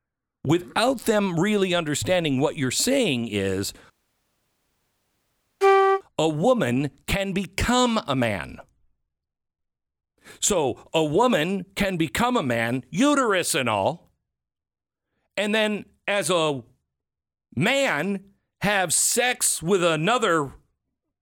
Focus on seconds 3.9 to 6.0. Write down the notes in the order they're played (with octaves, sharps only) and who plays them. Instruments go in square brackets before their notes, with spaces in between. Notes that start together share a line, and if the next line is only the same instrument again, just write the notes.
[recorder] G4